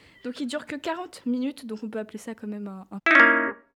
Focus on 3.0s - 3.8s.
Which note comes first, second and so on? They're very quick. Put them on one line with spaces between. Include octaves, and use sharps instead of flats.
E4 D#4 C#4 A#3